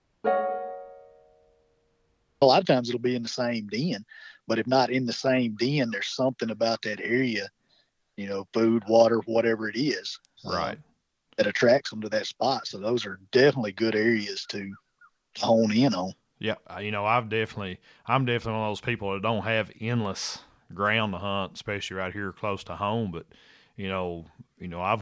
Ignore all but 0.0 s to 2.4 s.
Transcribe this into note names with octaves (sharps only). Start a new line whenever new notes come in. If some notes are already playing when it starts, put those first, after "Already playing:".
A#4 C#5 D#5 F#5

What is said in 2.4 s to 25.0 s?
a lot of times it'll be in the same den, but if not in the same den, there's something about that area, you know, food, water, whatever it is, uh, right, that attracts them to that spot. So those are definitely good areas to hone in on. Yeah, you know, I've definitely, I'm definitely one of those people that don't have endless ground to hunt, especially right here close to home. But you know, you know, I've